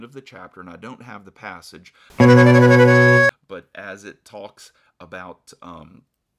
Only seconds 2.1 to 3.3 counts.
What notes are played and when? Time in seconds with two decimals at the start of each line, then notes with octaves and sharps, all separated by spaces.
2.20 B2 C#5
2.27 B4
2.36 C#5
2.45 D5
2.53 C#5
2.61 B4
2.69 C#5
2.78 B4
2.86 C#5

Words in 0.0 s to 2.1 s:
of the chapter. And I don't have the passage,